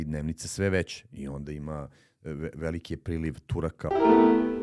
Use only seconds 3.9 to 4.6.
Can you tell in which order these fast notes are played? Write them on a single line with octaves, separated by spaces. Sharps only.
G4 E4 A#4 A3 B3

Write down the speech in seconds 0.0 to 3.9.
i dnevnice sve veće i onda ima veliki je priliv Turaka